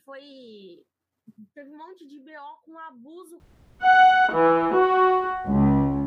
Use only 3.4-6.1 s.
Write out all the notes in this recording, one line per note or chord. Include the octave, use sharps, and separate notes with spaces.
F#5
E3
F#4
C#2